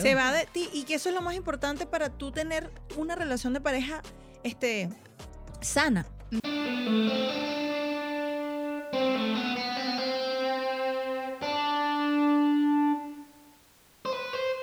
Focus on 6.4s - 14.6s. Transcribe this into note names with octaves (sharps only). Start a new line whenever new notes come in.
D4
B3
A3
C4
D4
C4
A3
B3
B3
C4
B3
C4
D4
C5
B4
C5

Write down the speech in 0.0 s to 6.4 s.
Se va de ti y que eso es lo más importante para tú tener una relación de pareja este, sana.